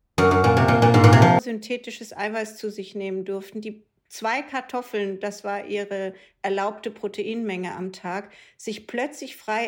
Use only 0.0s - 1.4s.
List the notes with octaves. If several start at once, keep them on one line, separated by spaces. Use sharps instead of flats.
F#2
F#2
A#2
C3
A#2
A#2
G#2
A#2
C3
F3